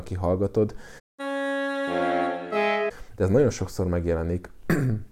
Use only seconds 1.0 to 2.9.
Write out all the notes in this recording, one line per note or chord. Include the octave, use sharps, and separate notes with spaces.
C#4
F2
G#3 E5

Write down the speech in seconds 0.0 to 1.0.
aki hallgatod,